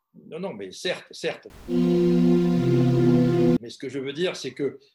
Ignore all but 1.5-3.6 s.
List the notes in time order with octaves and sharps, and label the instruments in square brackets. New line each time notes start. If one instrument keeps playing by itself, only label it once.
[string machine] F3 B3 F4
C3 E3 B3 F4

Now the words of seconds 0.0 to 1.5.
Non, non, mais certes, certes.